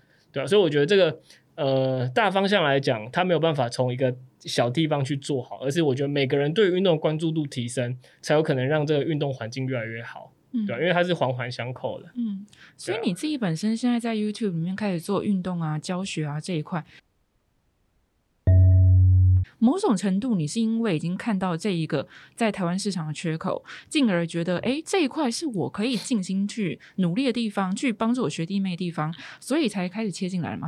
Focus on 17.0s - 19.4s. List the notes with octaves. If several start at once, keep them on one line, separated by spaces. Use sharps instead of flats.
F#2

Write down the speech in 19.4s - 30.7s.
某种程度你是因为已经看到这一个在台湾市场的缺口，进而觉得哎这一块是我可以尽心去努力的地方，去帮助我学弟妹的地方，所以才开始切进来了吗？